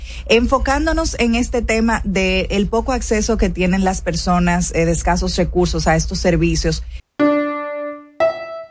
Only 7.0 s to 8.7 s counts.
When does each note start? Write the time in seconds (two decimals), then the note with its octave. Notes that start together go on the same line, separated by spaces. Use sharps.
7.19 D4
8.20 E5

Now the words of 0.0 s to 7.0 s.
Enfocándonos en este tema de el poco acceso que tienen las personas eh, de escasos recursos a estos servicios,